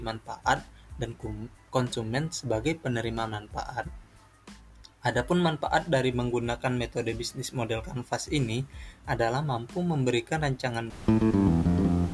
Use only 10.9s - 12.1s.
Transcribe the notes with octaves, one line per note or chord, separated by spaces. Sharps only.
A2
A2
G2
E2
F2
G2
F2